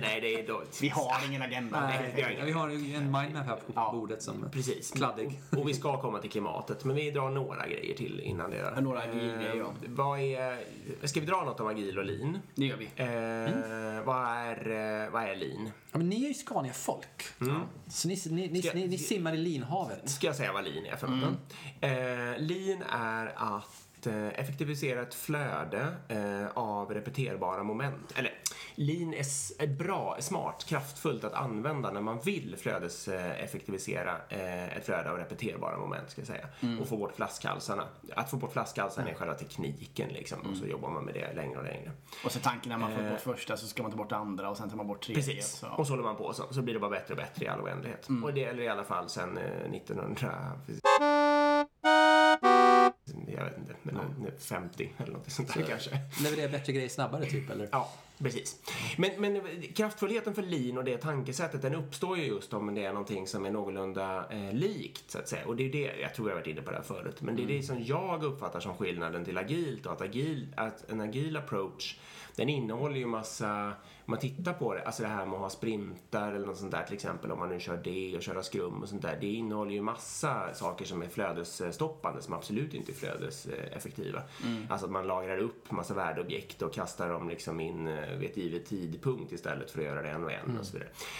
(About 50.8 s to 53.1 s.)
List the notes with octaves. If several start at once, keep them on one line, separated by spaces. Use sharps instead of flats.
G#4 C5 C#5 A5
D4
D#4 F#5
B3 F#4 G4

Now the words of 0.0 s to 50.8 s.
Nej, det är då... Vi har ingen agenda. Nej, det har Ja, vi har ju en mindmap här på Ja. bordet som Precis. kladdig. Och vi ska komma till klimatet, men vi drar några grejer till innan det. Ja, några agilgrejer, ja. Eh, Vad är... Ska vi dra något om agil och lean? Det gör vi. Eh, vad, är, eh, vad är lean? Ja, men ni är ju Scania-folk. Så ni, ni, ni, ni, ni simmar i linhavet. Ska jag säga vad lean är för något? Eh, lean är att eh, effektivisera ett flöde eh, av repeterbara moment. Eller, lean är, bra, smart, kraftfullt att använda när man vill flödeseffektivisera eh, ett flöde av repeterbara moment, ska jag säga. Och få bort flaskhalsarna. Att få bort flaskhalsarna är själva tekniken, liksom. Och så jobbar man med det längre och längre. Och så tanken när man får Eh. bort första så ska man ta bort andra och sen tar man bort tredje. Precis. Så. Och så håller man på så. Så blir det bara bättre och bättre i all oändlighet. Och det eller i alla fall sen 1900,